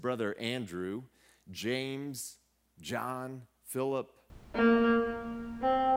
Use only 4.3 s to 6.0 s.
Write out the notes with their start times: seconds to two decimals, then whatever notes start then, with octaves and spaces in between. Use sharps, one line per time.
4.55 A#3
5.62 C4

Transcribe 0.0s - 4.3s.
brother Andrew, James, John, Philip,